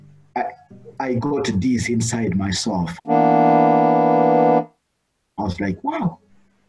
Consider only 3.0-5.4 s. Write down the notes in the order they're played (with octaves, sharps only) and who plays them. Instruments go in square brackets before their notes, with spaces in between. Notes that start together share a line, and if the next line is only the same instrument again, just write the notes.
[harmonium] E3 A#3 B3 D4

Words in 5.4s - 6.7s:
I was like, wow,